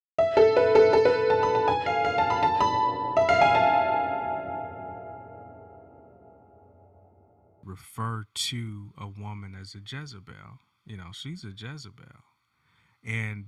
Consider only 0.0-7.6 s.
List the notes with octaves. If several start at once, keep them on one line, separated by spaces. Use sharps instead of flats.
E5
A4
B4
A4
A4
B4
A5
B5
A5
G#5
F5
F5
A5
B5
A5
B5
E5
F5
G#5
A5